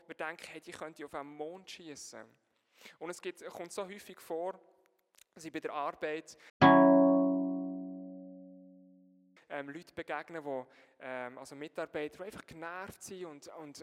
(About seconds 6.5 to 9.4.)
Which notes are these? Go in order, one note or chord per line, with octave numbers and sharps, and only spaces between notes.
F#3 C#4 E4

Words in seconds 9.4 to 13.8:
ähm, Leute begegne, wo, ähm, also Mitarbeiter, die einfach genervt sind und, und,